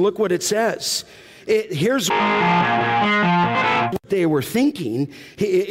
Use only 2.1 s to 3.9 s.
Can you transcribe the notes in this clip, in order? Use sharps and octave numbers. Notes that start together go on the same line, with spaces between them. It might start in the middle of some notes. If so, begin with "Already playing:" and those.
Already playing: G#4 A#4
G#3
F3
A#2
A#2
G#3
F3
A#2
C5
A#2 A4 B4